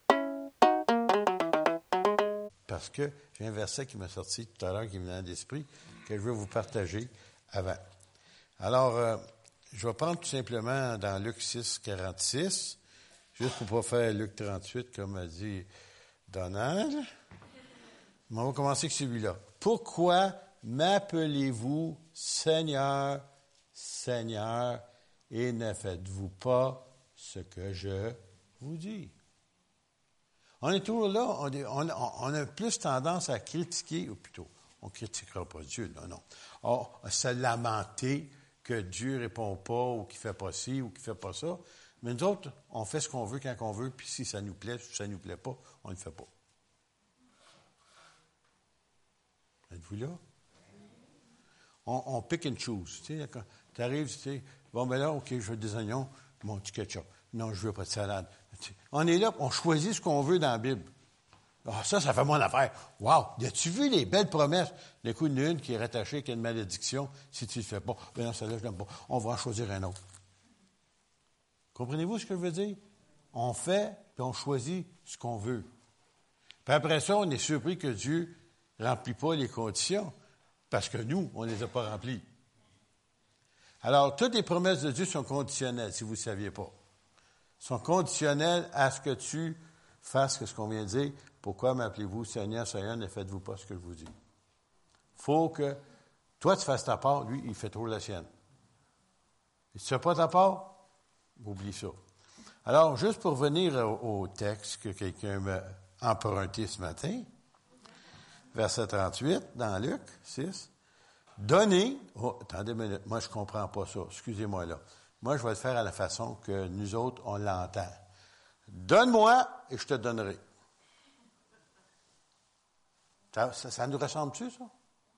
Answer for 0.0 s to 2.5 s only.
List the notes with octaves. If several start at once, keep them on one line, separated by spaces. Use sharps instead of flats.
C#4 E4
D#4 F#4
A#3
F#3
G#3
F#3
E3
D#3
E3
F#3
G#3
G#3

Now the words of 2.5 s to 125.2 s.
Parce que j'ai un verset qui m'a sorti tout à l'heure, qui me vient d'esprit, que je veux vous partager avant. Alors, euh, je vais prendre tout simplement dans Luc 6, 46, juste pour pas faire Luc 38, comme a dit Donald. Mais on va commencer avec celui-là. Pourquoi m'appelez-vous Seigneur, Seigneur, et ne faites-vous pas ce que je vous dis? On est toujours là, on, a plus tendance à critiquer, ou plutôt, on critiquera pas Dieu, non, non. Oh, se lamenter que Dieu répond pas, ou qu'il fait pas ci, ou qu'il fait pas ça. Mais nous autres, on fait ce qu'on veut quand on veut, puis si ça nous plaît, si ça nous plaît pas, on ne le fait pas. Êtes-vous là? On, on pick and choose. Tu sais, arrives, tu sais, bon, ben là, OK, je veux des oignons, mon petit ketchup. Non, je veux pas de salade. On est là, on choisit ce qu'on veut dans la Bible. Ah, ça, ça fait mon affaire. Wow! As-tu vu les belles promesses? Le coup, une qui est rattachée avec une malédiction, si tu le fais pas. Ben non, celle-là, je l'aime pas. On va en choisir un autre. Comprenez-vous ce que je veux dire? On fait, puis on choisit ce qu'on veut. Puis après ça, on est surpris que Dieu remplit pas les conditions, parce que nous, on les a pas remplies. Alors, toutes les promesses de Dieu sont conditionnelles, si vous ne saviez pas. Sont conditionnelles à ce que tu fasses ce qu'on vient de dire. Pourquoi m'appelez-vous Seigneur, Seigneur, ne faites-vous pas ce que je vous dis? Faut que toi, tu fasses ta part, lui, il fait trop la sienne. Et tu ne fais pas ta part, oublie ça. Alors, juste pour venir au, texte que quelqu'un m'a emprunté ce matin, verset 38 dans Luc 6, Donnez, oh, attendez une minute, moi je comprends pas ça, excusez-moi là. Moi je vais le faire à la façon que nous autres on l'entend. Donne-moi et je te donnerai. Ça, ça, nous ressemble-tu, ça?